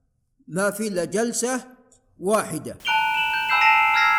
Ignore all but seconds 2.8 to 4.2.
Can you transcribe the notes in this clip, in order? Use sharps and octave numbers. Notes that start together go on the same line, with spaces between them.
A5 A#5 F#6 D7 F7 G7
E7 F#7
G6
G#5 B5 E6 G6 C7 E7
A5 A#6 C7 D7 E7 F7
A#5 E6 F6 G#6 A#6 C7